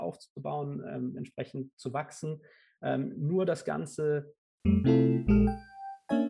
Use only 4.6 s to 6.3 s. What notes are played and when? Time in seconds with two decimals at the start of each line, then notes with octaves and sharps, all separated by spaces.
4.65 F2 G3 A3
4.84 C3 A3 C4 E4 F4 A4
5.27 A#1 A#2 G#3 G4 A4 F6
5.47 G5
6.09 A#3 C#4 D4 C#5 E5 G#5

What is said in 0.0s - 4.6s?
aufzubauen, ähm, entsprechend zu wachsen. Ähm, nur das Ganze